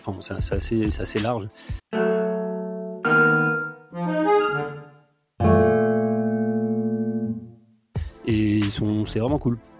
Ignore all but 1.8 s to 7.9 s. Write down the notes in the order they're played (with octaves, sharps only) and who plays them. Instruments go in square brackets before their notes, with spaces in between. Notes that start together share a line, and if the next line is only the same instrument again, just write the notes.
[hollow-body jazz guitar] F#3 A3
[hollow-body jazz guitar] D#3 A#3 B3 [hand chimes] F6
[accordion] F3
D#4
G#4
F6
D3
[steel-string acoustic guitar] A#2 A3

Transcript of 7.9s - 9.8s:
Et ils sont c'est vraiment cool.